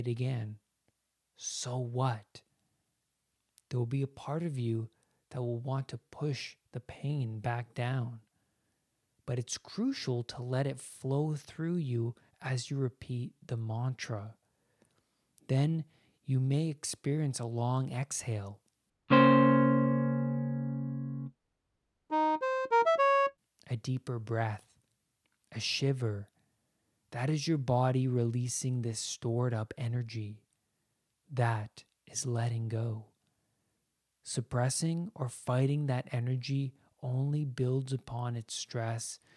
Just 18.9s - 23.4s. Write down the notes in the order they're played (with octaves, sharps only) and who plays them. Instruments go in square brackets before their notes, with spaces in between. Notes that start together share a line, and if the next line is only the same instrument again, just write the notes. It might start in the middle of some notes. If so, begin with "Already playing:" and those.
[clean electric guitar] C#3 A#3 C#4 C5
[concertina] D#4
C5
A#4
E5
C#5